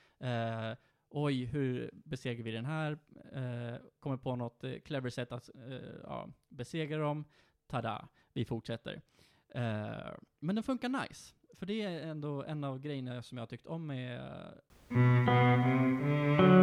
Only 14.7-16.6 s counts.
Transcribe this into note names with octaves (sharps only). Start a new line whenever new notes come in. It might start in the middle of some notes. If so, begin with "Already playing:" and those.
B2
B2 B3
C3
D3
F#3